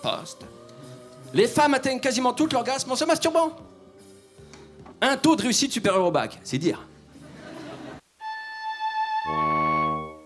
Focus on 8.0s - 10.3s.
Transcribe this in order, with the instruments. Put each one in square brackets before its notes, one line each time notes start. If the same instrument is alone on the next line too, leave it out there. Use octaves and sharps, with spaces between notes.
[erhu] A5
[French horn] D#2 [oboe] C#6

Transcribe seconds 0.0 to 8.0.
Post, les femmes atteignent quasiment tout l'orgasme en se masturbant. Un taux de réussite supérieur au bac, c'est dire.